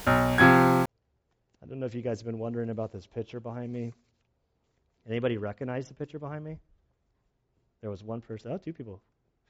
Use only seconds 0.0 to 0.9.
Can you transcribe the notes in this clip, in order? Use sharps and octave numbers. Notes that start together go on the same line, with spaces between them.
B1
C3 F3 G#6